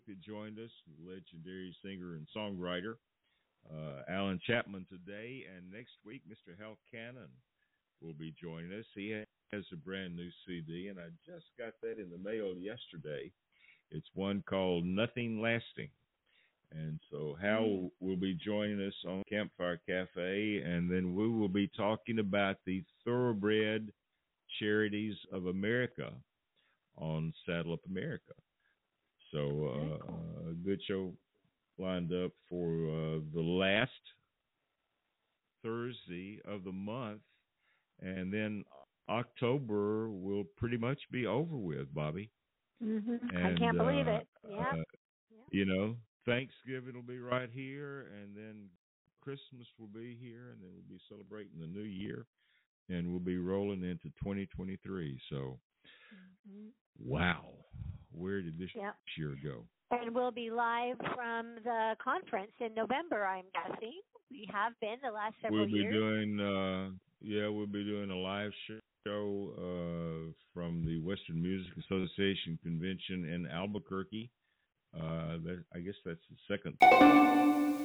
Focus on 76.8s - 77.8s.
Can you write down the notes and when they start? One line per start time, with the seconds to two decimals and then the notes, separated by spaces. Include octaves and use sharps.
76.82 F#5
76.92 C5
77.01 D4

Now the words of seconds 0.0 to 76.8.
that joined us, legendary singer and songwriter. Uh, Allan Chapman today, and next week Mr. Hal Cannon will be joining us. He has a brand new CD, and I just got that in the mail yesterday. It's one called Nothing Lasting. And so Hal will be joining us on Campfire Cafe, and then we will be talking about the Thoroughbred Charities of America on Saddle Up America. So uh, a good show lined up for uh, the last Thursday of the month, and then October will pretty much be over with, Bobbi. Mhm. I can't believe uh, it. Yeah. uh, Yeah. You know, Thanksgiving will be right here, and then Christmas will be here, and then we'll be celebrating the new year, and we'll be rolling into 2023. So, Mhm. wow, where did this Yep. year go? And we'll be live from the conference in November, I'm guessing. We have been the last several we'll be years. doing, uh, yeah, we'll be doing a live show uh, from the Western Music Association convention in Albuquerque. Uh, that, I guess that's the second